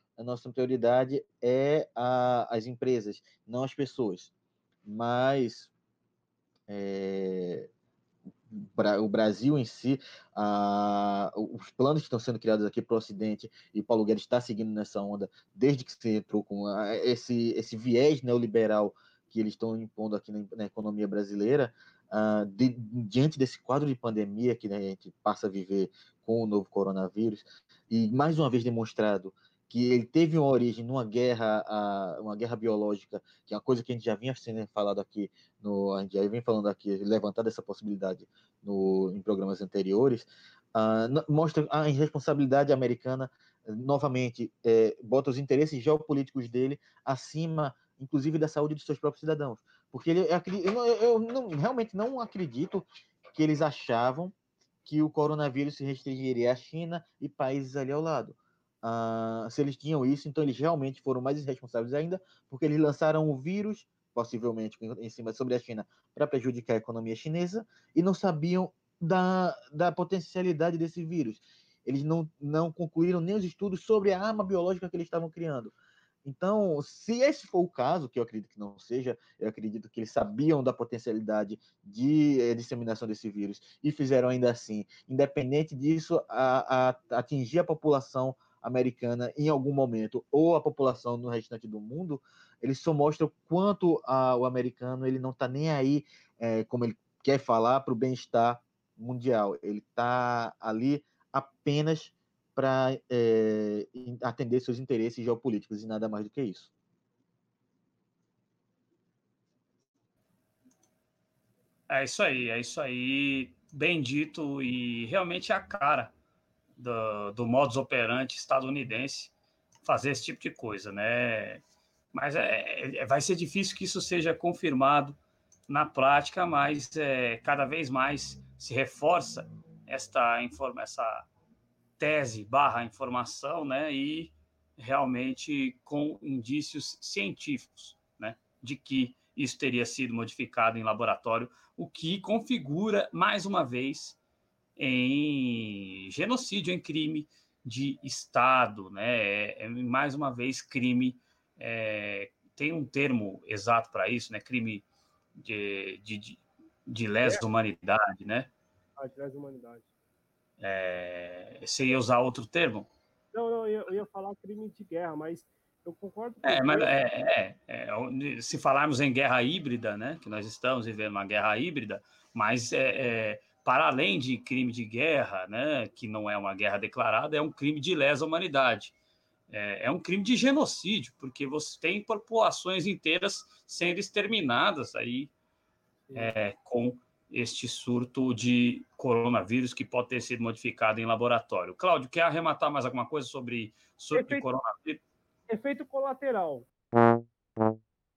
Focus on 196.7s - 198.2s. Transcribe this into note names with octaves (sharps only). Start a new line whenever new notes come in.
A#2
A2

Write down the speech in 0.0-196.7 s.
A nossa prioridade é a, as empresas, não as pessoas. Mas é, o Brasil em si, os planos que estão sendo criados aqui para o Ocidente, e Paulo Guedes está seguindo nessa onda desde que se entrou com esse, esse viés neoliberal que eles estão impondo aqui na, na economia brasileira, de, diante desse quadro de pandemia que né, a gente passa a viver com o novo coronavírus, e mais uma vez demonstrado que ele teve uma origem numa guerra, uma guerra biológica, que é uma coisa que a gente já vinha sendo falado aqui, no, a gente já vem falando aqui, levantado essa possibilidade no, em programas anteriores, uh, mostra a irresponsabilidade americana, novamente, é, bota os interesses geopolíticos dele acima, inclusive, da saúde dos seus próprios cidadãos. Porque ele, eu, eu não, realmente não acredito que eles achavam que o coronavírus se restringiria à China e países ali ao lado Uh, se eles tinham isso, então eles realmente foram mais irresponsáveis ainda, porque eles lançaram o vírus, possivelmente em cima sobre a China, para prejudicar a economia chinesa, e não sabiam da, da potencialidade desse vírus. Eles não, não concluíram nem os estudos sobre a arma biológica que eles estavam criando. Então, se esse for o caso, que eu acredito que não seja, eu acredito que eles sabiam da potencialidade de eh, disseminação desse vírus e fizeram ainda assim, independente disso, a, a, atingir a população americana em algum momento, ou a população no restante do mundo, ele só mostra o quanto a, o americano ele não está nem aí, é, como ele quer falar, para o bem-estar mundial. Ele está ali apenas para é, atender seus interesses geopolíticos e nada mais do que isso. É isso aí, é isso aí, bem dito e realmente é a cara do, do modus operandi estadunidense fazer esse tipo de coisa, né? Mas é, é, vai ser difícil que isso seja confirmado na prática, mas é, cada vez mais se reforça esta, informa, essa tese barra informação, né? E realmente com indícios científicos, né? De que isso teria sido modificado em laboratório, o que configura mais uma vez em genocídio, em crime de Estado, né? É, é mais uma vez crime. É, tem um termo exato para isso, né? Crime de, de, de, de lesa humanidade, né? Ah, de lesa humanidade. É, você ia usar outro termo? Não, não, eu, eu ia falar crime de guerra, mas eu concordo com é, mas é, é, é, se falarmos em guerra híbrida, né, que nós estamos vivendo uma guerra híbrida, mas é, é para além de crime de guerra, né, que não é uma guerra declarada, é um crime de lesa humanidade. É, é um crime de genocídio, porque você tem populações inteiras sendo exterminadas aí é, com este surto de coronavírus que pode ter sido modificado em laboratório. Cláudio, quer arrematar mais alguma coisa sobre surto coronavírus? Efeito colateral.